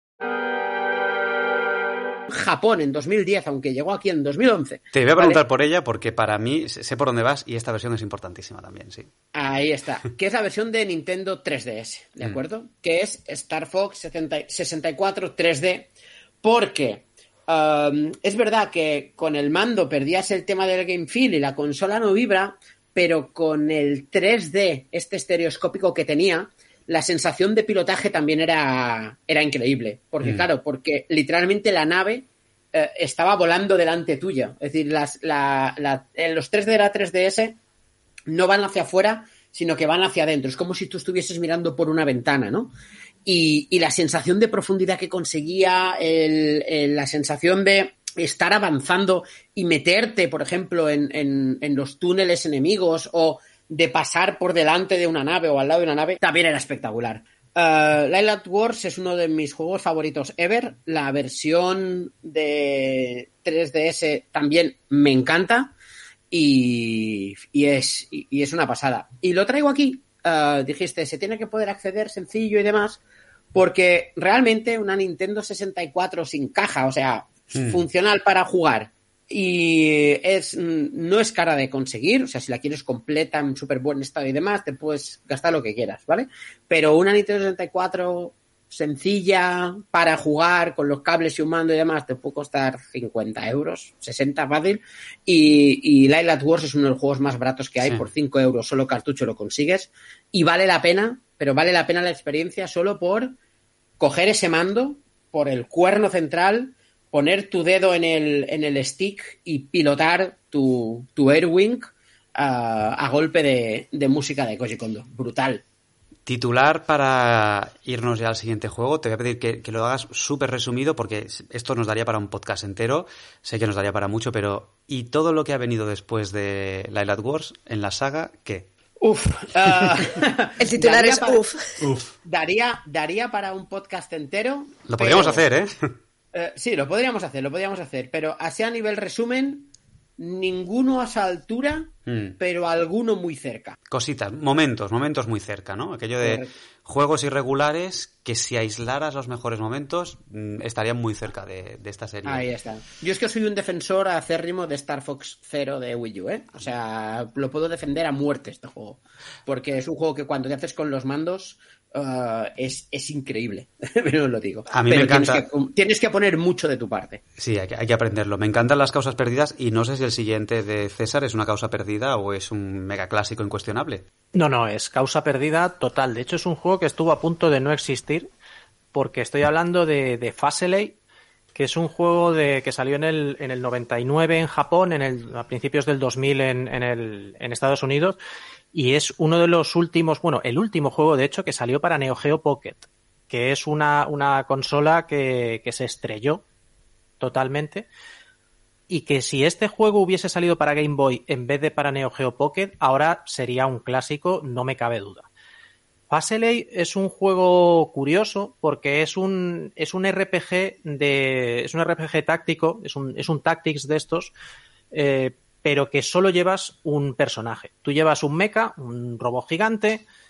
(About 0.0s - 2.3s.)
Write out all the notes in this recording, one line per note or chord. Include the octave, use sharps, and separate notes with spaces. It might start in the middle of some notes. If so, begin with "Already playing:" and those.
G3 B3 G#4 A#4 G5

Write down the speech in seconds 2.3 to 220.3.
Japón en 2010, aunque llegó aquí en 2011. Te voy a preguntar ¿vale? por ella porque para mí sé por dónde vas y esta versión es importantísima también, sí. Ahí está, que es la versión de Nintendo 3DS, ¿de acuerdo? Mm. Que es Star Fox 70, 64 3D porque um, es verdad que con el mando perdías el tema del game feel y la consola no vibra, pero con el 3D, este estereoscópico que tenía, la sensación de pilotaje también era, era increíble. Porque, mm. claro, porque literalmente la nave eh, estaba volando delante tuya. Es decir, las, la, la, los 3 de la 3DS no van hacia afuera, sino que van hacia adentro. Es como si tú estuvieses mirando por una ventana, ¿no? Y, y la sensación de profundidad que conseguía, el, el, la sensación de estar avanzando y meterte, por ejemplo, en, en, en los túneles enemigos o de pasar por delante de una nave o al lado de una nave, también era espectacular. Uh, Light Wars es uno de mis juegos favoritos ever. La versión de 3DS también me encanta y, y es, y, y es una pasada. Y lo traigo aquí, uh, dijiste, se tiene que poder acceder sencillo y demás, porque realmente una Nintendo 64 sin caja, o sea, Hmm. funcional para jugar y es mm, no es cara de conseguir, o sea, si la quieres completa en súper buen estado y demás, te puedes gastar lo que quieras, ¿vale? Pero una Nintendo 64 sencilla para jugar con los cables y un mando y demás te puede costar 50 euros, 60 fácil y, y Light at Wars es uno de los juegos más baratos que hay, Sí. por 5 euros solo cartucho lo consigues y vale la pena, pero vale la pena la experiencia solo por coger ese mando por el cuerno central, poner tu dedo en el, en el stick y pilotar tu, tu Airwing ah, a golpe de, de música de Koji Kondo. Brutal. Titular para irnos ya al siguiente juego. Te voy a pedir que, que lo hagas súper resumido porque esto nos daría para un podcast entero. Sé que nos daría para mucho, pero ¿y todo lo que ha venido después de Light Wars en la saga qué? Uf. ah, El titular daría es para- uf. Daría, daría para un podcast entero. Lo podríamos pero- hacer, ¿eh? Eh, sí, lo podríamos hacer, lo podríamos hacer, pero así a nivel resumen, ninguno a esa altura, Mm. pero alguno muy cerca. Cositas, momentos, momentos muy cerca, ¿no? Aquello de Correcto. juegos irregulares que si aislaras los mejores momentos mm, estarían muy cerca de, de esta serie. Ahí está. Yo es que soy un defensor acérrimo de Star Fox Zero de Wii U, ¿eh? O sea, lo puedo defender a muerte este juego. Porque es un juego que cuando te haces con los mandos ah, es, es increíble. Pero lo digo. A mí me Pero encanta. Tienes que, tienes que poner mucho de tu parte. Sí, hay que, hay que aprenderlo. Me encantan las causas perdidas y no sé si el siguiente de César es una causa perdida o es un mega clásico incuestionable. No, no, es causa perdida total. De hecho, es un juego que estuvo a punto de no existir porque estoy hablando de, de Faseley, que es un juego de, que salió en el, en el 99 en Japón, en el, a principios del 2000 en, en, el, en Estados Unidos, y es uno de los últimos, bueno, el último juego, de hecho, que salió para Neo Geo Pocket, que es una, una consola que, que se estrelló totalmente y que si este juego hubiese salido para Game Boy en vez de para Neo Geo Pocket, ahora sería un clásico, no me cabe duda. Faseley es un juego curioso porque es un, es un RPG de, es un RPG táctico, es un, es un tactics de estos, eh, pero que solo llevas un personaje. Tú llevas un mecha, un robot gigante,